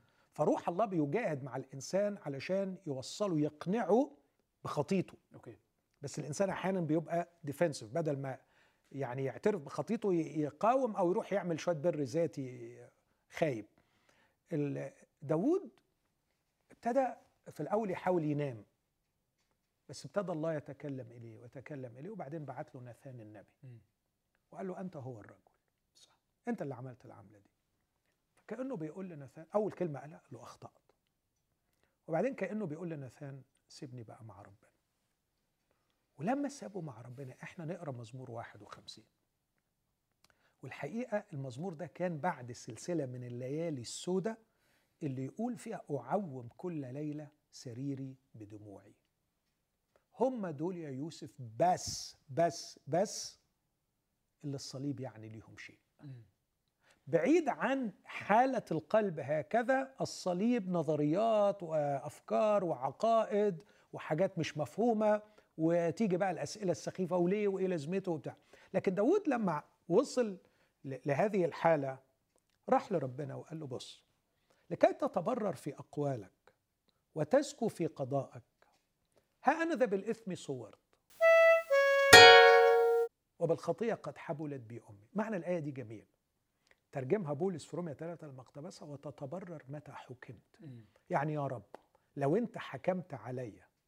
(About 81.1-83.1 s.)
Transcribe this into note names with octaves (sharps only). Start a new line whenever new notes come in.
E5
C#5
A#4 F#5 G#5